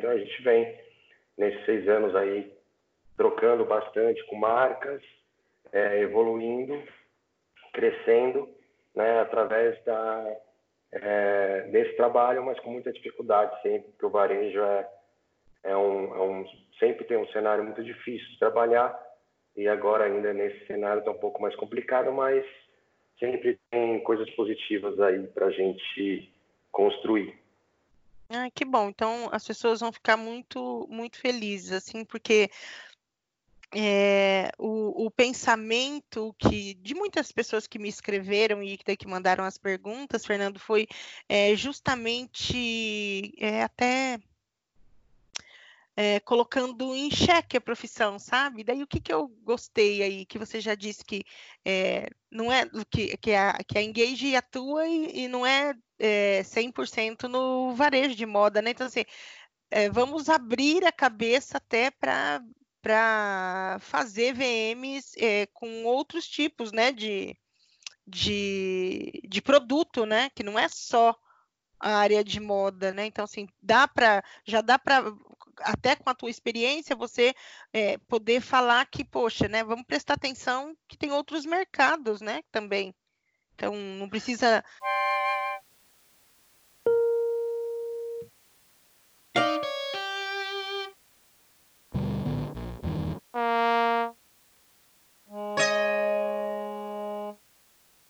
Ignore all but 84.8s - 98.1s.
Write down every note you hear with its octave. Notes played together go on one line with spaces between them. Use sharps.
D5 G5 C6
A#4
D#4 D5 F5
C#5
G4
D#2 B2 D3 G3
A#1 A2 D3 B3
A#1
D#1 E2 G2 D#3
A#3
G#3
C#5 D#5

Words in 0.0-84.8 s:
Então a gente vem nesses seis anos aí trocando bastante com marcas, é, evoluindo, crescendo, né, através da, é, desse trabalho, mas com muita dificuldade sempre, porque o varejo é, é, um, é um sempre tem um cenário muito difícil de trabalhar e agora ainda nesse cenário está um pouco mais complicado, mas sempre tem coisas positivas aí para a gente construir. Ah, que bom. Então as pessoas vão ficar muito, muito felizes, assim, porque é, o, o, pensamento que de muitas pessoas que me escreveram e que, mandaram as perguntas, Fernando, foi é, justamente é, até é, colocando em xeque a profissão, sabe? Daí o que, que eu gostei aí, que você já disse que é, não é que, que, a, que a Engage atua e, e não é, é 100% no varejo de moda, né? Então, assim, é, vamos abrir a cabeça até para para fazer VMs é, com outros tipos, né, de, de, de produto, né, que não é só a área de moda, né? Então, assim, dá para, já dá para, até com a tua experiência, você é, poder falar que, poxa, né? Vamos prestar atenção que tem outros mercados, né? Também. Então, não precisa.